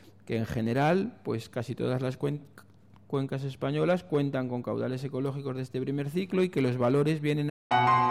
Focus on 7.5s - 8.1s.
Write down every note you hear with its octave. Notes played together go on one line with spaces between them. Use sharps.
B2 F#5
B2 C6